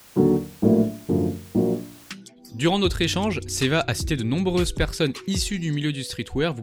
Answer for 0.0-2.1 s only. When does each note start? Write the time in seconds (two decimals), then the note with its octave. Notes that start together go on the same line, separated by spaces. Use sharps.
0.16 D#2 D3 F#3
0.62 A#1 A2 F#3 A#3
1.08 F#2 D3 F3 A3
1.55 A#1 A#2 F#3 A#3